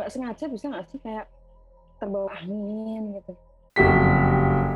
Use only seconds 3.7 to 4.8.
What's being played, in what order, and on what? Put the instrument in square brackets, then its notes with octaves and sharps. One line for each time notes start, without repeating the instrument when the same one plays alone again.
[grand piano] F#1 F2 F#4 G4 B6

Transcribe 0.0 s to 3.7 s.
nggak sengaja bisa nggak sih kayak terbawa angin gitu?